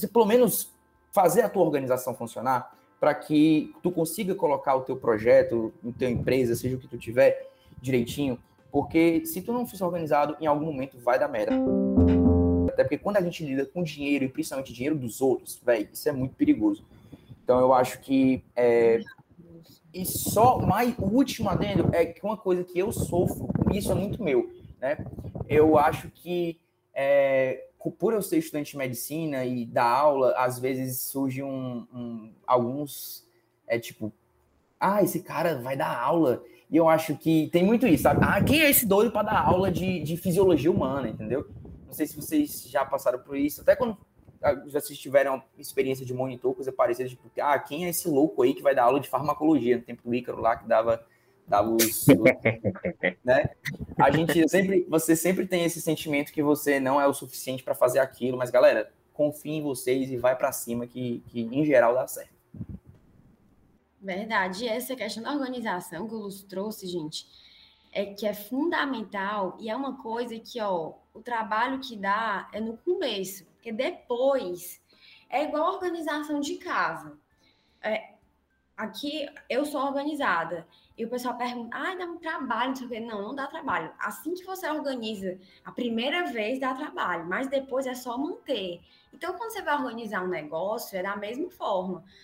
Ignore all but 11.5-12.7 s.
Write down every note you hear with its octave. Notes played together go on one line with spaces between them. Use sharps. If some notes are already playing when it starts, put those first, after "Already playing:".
Already playing: C4
G3
F2
F2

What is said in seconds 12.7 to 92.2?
Até porque quando a gente lida com dinheiro, e principalmente dinheiro dos outros, velho, isso é muito perigoso. Então eu acho que é, e só mais o último adendo é que uma coisa que eu sofro, isso é muito meu, né? Eu acho que é, por eu ser estudante de medicina e dar aula, às vezes surge um, um, alguns é tipo, ah, esse cara vai dar aula. E eu acho que tem muito isso, sabe? Ah, quem é esse doido para dar aula de, de fisiologia humana, entendeu? Não sei se vocês já passaram por isso. Até quando já se tiveram uma experiência de monitor, coisa parecida, tipo, ah, quem é esse louco aí que vai dar aula de farmacologia no tempo do Ícaro lá, que dava, dava os, né? A gente sempre, você sempre tem esse sentimento que você não é o suficiente para fazer aquilo, mas galera, confie em vocês e vai para cima que, que em geral dá certo. Verdade, e essa questão da organização que o Luz trouxe, gente, é que é fundamental e é uma coisa que, ó, o trabalho que dá é no começo porque depois é igual a organização de casa. É, aqui eu sou organizada. E o pessoal pergunta, ah, dá um trabalho, não sei o quê. Não, não dá trabalho. Assim que você organiza a primeira vez, dá trabalho, mas depois é só manter. Então, quando você vai organizar um negócio, é da mesma forma.